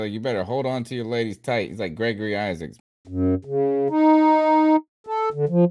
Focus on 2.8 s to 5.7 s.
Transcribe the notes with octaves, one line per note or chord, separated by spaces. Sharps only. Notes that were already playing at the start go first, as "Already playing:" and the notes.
F#2
C#3
D#4
A4
D3
F3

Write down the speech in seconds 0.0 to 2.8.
you better hold on to your ladies tight. He's like Gregory Isaacs,